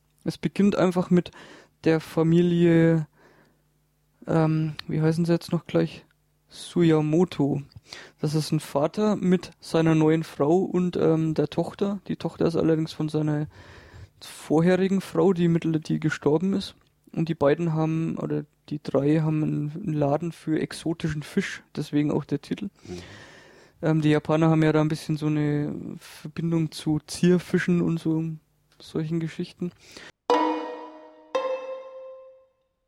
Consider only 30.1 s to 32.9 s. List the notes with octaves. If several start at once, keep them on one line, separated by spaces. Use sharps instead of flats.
D#4 B4
C5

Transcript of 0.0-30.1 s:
Es beginnt einfach mit der Familie, ähm, wie heißen sie jetzt noch gleich? Suyamoto. Das ist ein Vater mit seiner neuen Frau und ähm, der Tochter. Die Tochter ist allerdings von seiner vorherigen Frau, die mittel, die gestorben ist. Und die beiden haben, oder die drei haben einen, einen Laden für exotischen Fisch, deswegen auch der Titel. Ähm, die Japaner haben ja da ein bisschen so eine Verbindung zu Zierfischen und so solchen Geschichten.